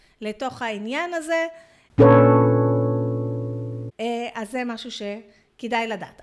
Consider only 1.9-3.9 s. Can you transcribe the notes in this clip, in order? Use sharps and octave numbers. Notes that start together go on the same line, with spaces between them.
A#2 C#4 D4 A4 B4 C#5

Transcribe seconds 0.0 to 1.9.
לתוך העניין הזה,